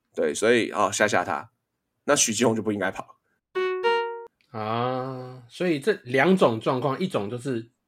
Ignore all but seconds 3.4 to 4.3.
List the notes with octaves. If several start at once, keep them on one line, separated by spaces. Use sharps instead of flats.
F#4
A#4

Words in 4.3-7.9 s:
啊，所以这两种状况，一种就是